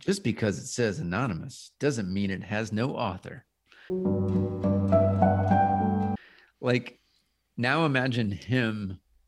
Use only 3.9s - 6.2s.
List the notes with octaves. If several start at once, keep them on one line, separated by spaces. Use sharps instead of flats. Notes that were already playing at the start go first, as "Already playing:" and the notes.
Already playing: F#3
G2
G2
G2 D5
G2 E5
G2 F#5
G2 G5
A3